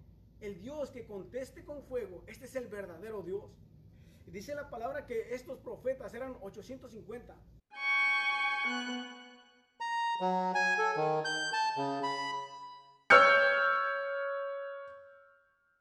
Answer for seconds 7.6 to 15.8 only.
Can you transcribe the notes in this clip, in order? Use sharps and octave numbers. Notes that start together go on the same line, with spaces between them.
G#5 C#6 G6
B3 F#6
A#5
F#3
G#5
A4
D#3
G6
A5
C#3
B5
C#5 E6 F6 G6 C#7